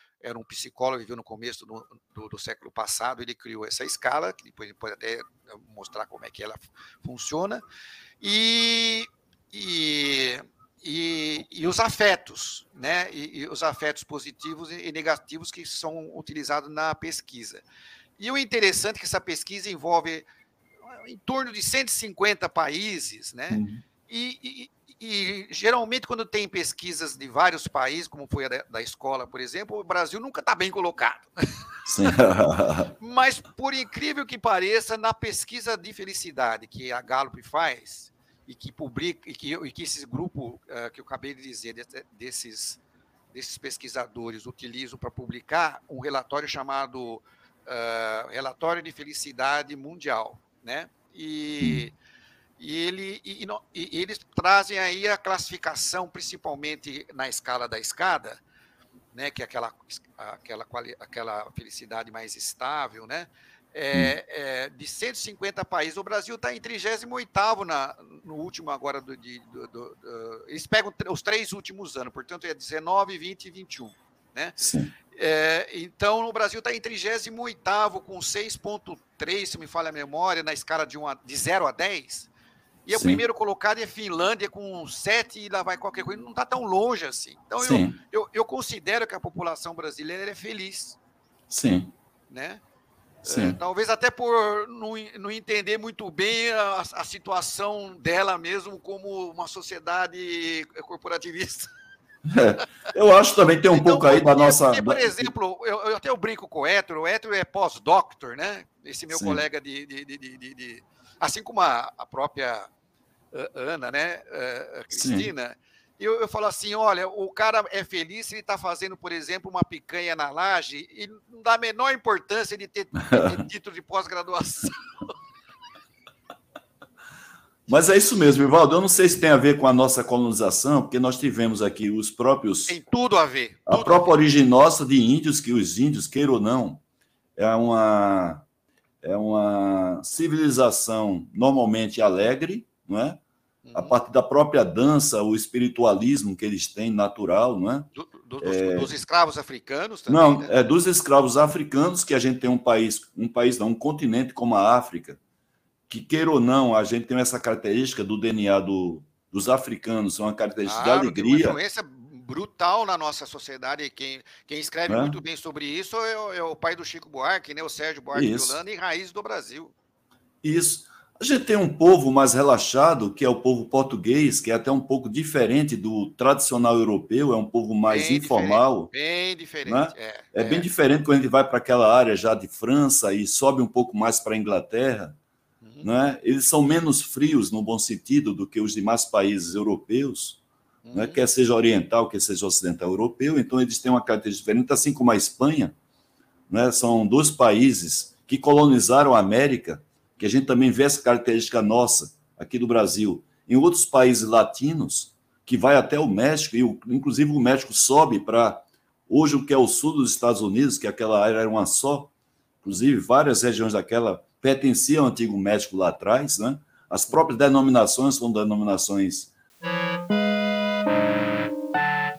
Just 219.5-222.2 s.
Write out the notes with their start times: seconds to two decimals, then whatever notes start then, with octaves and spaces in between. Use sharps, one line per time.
219.63 E3 F3 E4 C#5
220.10 G#3 B4 D#5 F5 B5
220.86 A2 C#3 F#3 D4 D#4 C5
221.74 D3 F#3 F#5 A5